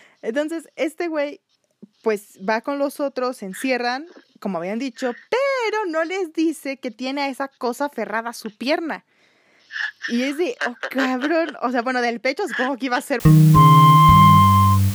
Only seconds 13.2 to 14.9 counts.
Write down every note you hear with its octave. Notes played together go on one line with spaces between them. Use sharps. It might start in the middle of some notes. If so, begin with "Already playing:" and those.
D#3 F#3
C#3 C6
G2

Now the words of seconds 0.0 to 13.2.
Entonces, este güey, pues va con los otros, se encierran, como habían dicho, pero no les dice que tiene a esa cosa aferrada a su pierna. Y es de, oh cabrón, o sea, bueno, del pecho supongo que iba a ser